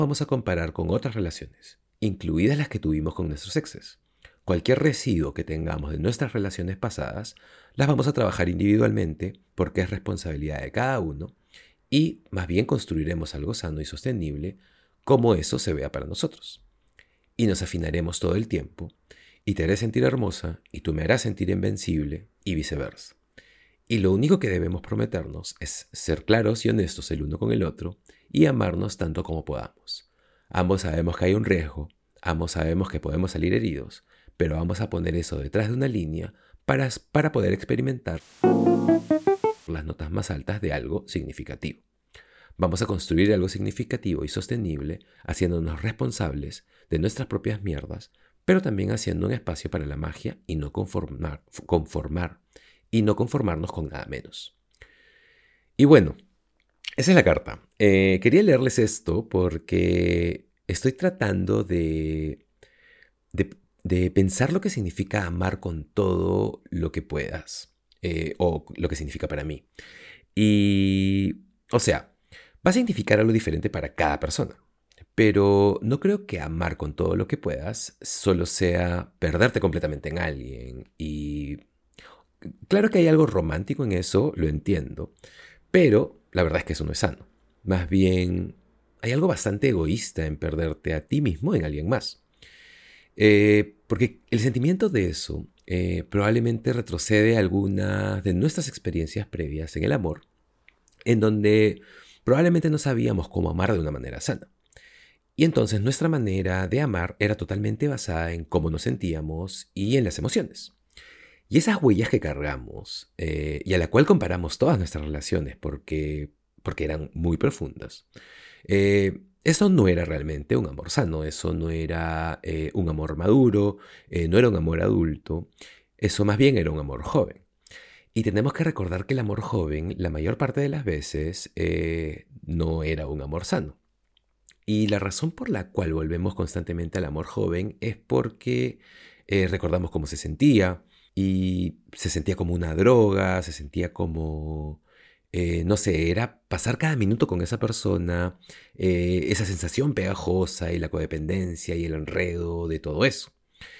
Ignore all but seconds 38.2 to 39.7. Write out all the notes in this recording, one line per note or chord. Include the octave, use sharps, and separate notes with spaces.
A2 F3 A#3 C#4 F#4
F4
E4
D#4
G4
A4